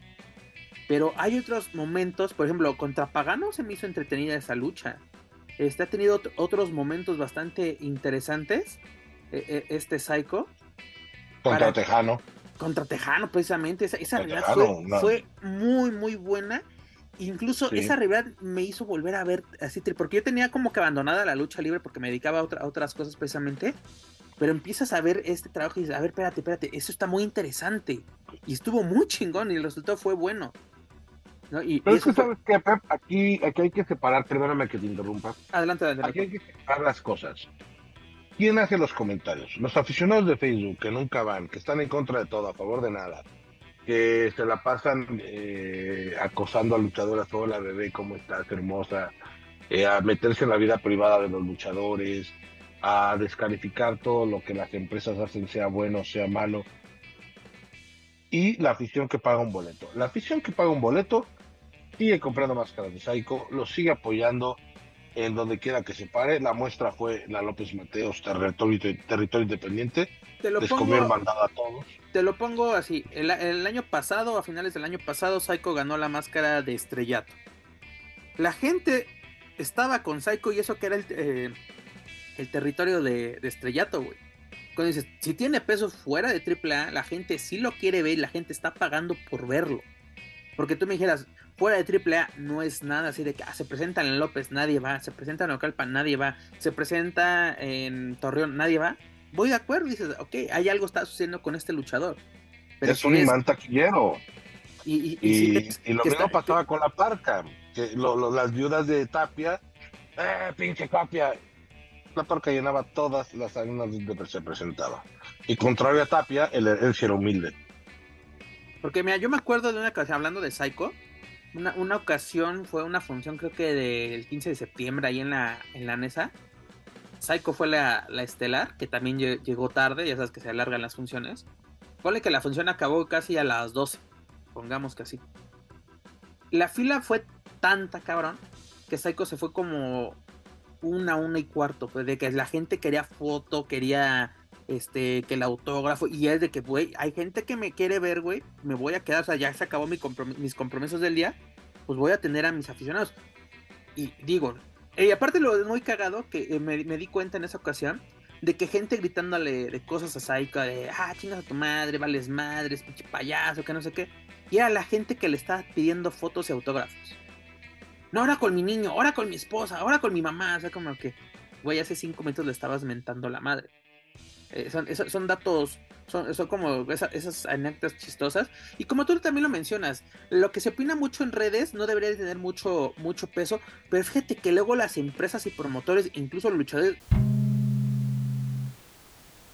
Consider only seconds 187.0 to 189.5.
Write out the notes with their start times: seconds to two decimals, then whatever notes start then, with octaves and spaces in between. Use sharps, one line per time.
187.11 C3 G#3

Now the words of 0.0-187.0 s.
Pero hay otros momentos, por ejemplo, contra Pagano se me hizo entretenida esa lucha. Este ha tenido otros momentos bastante interesantes, e, e, este Psycho. Contra Tejano contra Tejano, precisamente. Esa, esa fue, muy, muy buena. Incluso esa rivalidad me hizo volver a ver así, porque yo tenía como que abandonada la lucha libre porque me dedicaba a, otras cosas precisamente. Pero empiezas a ver este trabajo y dices, a ver, espérate, espérate, eso está muy interesante. Y estuvo muy chingón y el resultado fue bueno. Y Pero es que sabes que, Pep, aquí, aquí hay que separar, perdóname que te interrumpa. Adelante, adelante. Aquí hay que separar las cosas. ¿Quién hace los comentarios? Los aficionados de Facebook que nunca van, que están en contra de todo, a favor de nada, que se la pasan eh, acosando a luchadoras, toda la bebé, cómo estás, hermosa, eh, a meterse en la vida privada de los luchadores, a descalificar todo lo que las empresas hacen, sea bueno, o sea malo. Y la afición que paga un boleto. La afición que paga un boleto sigue comprando máscaras de Psycho, lo sigue apoyando en donde quiera que se pare. La muestra fue la López Mateos, territorio, territorio independiente. Te lo pongo, a todos. Te lo pongo así. El, año pasado, a finales del año pasado, Psycho ganó la máscara de estrellato. La gente estaba con Psycho y eso que era el, eh, el territorio de, de estrellato, güey. Cuando dices, si tiene peso fuera de AAA, la gente sí lo quiere ver y la gente está pagando por verlo. Porque tú me dijeras, fuera de AAA no es nada así de que ah, se presenta en López, nadie va, se presenta en Ocalpa, nadie va, se presenta en Torreón, nadie va. Voy de acuerdo, dices, ok, hay algo está sucediendo con este luchador. Pero es un imán taquillero. Y, lo mismo pasaba con la parca, que las viudas de Tapia, eh, pinche Tapia. Parca llenaba todas las arenas donde se presentaba. Y contrario a Tapia, él, él era humilde. Porque mira, yo me acuerdo de una ocasión, hablando de Psycho, una, una ocasión fue una función creo que del 15 de septiembre ahí en la, en la NESA. Psycho fue la, la estelar, que también llegó tarde, ya sabes que se alargan las funciones. Ponle que la función acabó casi a las 12, pongamos que así. La fila fue tanta, cabrón, que Psycho se fue como una, una y cuarto, pues de que la gente quería foto, quería este, que el autógrafo, y es de que, güey, hay gente que me quiere ver, güey, me voy a quedar, o sea, ya se acabó mi mis compromisos del día, pues voy a tener a mis aficionados. Y digo, y aparte lo es muy cagado que eh, me, di cuenta en esa ocasión de que gente gritándole de cosas a Saika, de, ah, chingas a tu madre, vales madres, pinche payaso, que no sé qué. Y era la gente que le estaba pidiendo fotos y autógrafos. No, ahora con mi niño, ahora con mi esposa, ahora con mi mamá. O sea, como que, güey, hace cinco minutos le estabas mentando la madre. Eh, son, son, datos, son, son como esas anécdotas chistosas. Y como tú también lo mencionas, lo que se opina mucho en redes no debería tener mucho, mucho peso, pero fíjate que luego las empresas y promotores, incluso los luchadores,